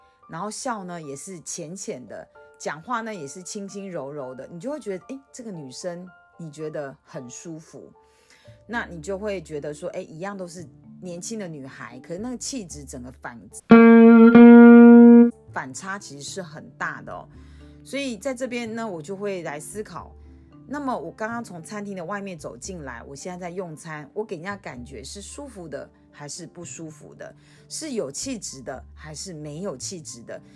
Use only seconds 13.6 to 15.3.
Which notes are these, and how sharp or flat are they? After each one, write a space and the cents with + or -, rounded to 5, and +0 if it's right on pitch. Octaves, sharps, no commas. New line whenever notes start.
A#3 -25
A#3 +25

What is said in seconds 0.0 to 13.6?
然后笑呢也是浅浅的，讲话呢也是轻轻柔柔的，你就会觉得哎，这个女生你觉得很舒服，那你就会觉得说哎，一样都是。年轻的女孩，可是那个气质整个反